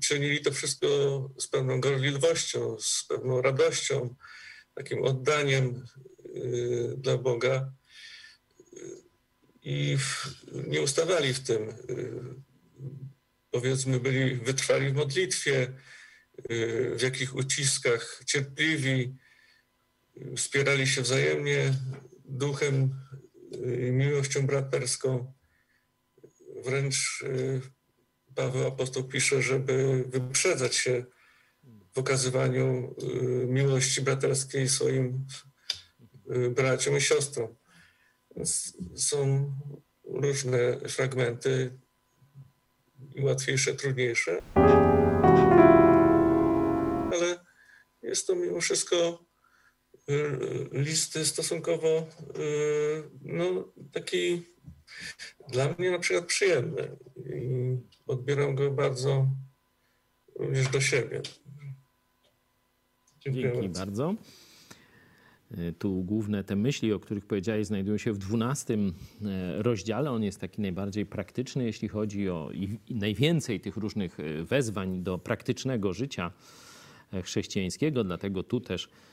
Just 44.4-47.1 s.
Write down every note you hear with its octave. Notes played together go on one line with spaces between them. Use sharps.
F#1 E2 C#3 G4
G#4
G4
C#2 C3 E3 F#4
F4
E4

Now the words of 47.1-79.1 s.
ale jest to mimo wszystko listy stosunkowo no, taki dla mnie na przykład przyjemny i odbieram go bardzo również do siebie. Dziękuję Dzięki bardzo. bardzo. E, tu główne te myśli, o których powiedziałeś, znajdują się w dwunastym e, rozdziale. On jest taki najbardziej praktyczny, jeśli chodzi o najwięcej tych różnych e, wezwań do praktycznego życia chrześcijańskiego, dlatego tu też